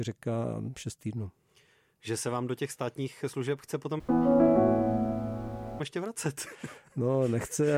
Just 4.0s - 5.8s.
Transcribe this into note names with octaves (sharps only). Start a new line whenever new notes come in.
E3 B3
C#4
E3
E4
A2 F#4
A2